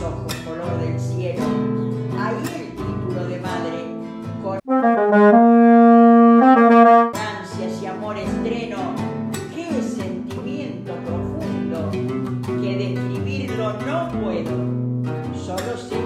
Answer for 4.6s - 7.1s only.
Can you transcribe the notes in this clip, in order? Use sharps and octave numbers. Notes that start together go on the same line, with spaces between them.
C4
A#3
G#3
G#3
A#3
C4
A#3
A#3
A#3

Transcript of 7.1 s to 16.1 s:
ansias y amor estreno, qué sentimiento profundo que describirlo no puedo. Solo sé